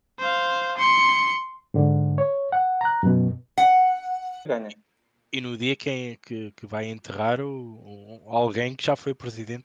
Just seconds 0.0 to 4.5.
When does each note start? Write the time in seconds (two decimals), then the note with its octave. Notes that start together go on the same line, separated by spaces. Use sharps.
0.19 C5 F5
0.77 C6 C#7
1.74 G#2 D3
2.18 C#5
2.52 F#5
2.81 A#5 F#6
3.03 F#2 B2
3.58 F#5